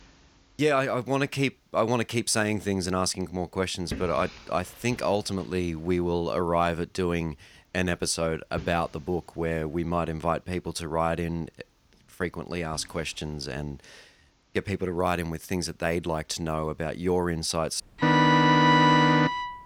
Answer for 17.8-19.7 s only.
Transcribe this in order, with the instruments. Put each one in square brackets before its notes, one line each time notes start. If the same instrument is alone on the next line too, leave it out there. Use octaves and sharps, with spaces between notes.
[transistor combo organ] D#3 B3 D4 [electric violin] B5